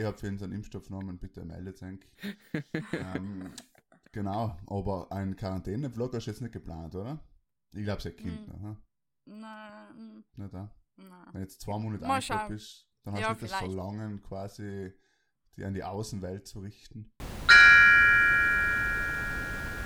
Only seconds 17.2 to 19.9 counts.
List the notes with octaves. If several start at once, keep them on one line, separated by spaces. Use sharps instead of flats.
F6 F#6 G#6 A#6 D7 F#7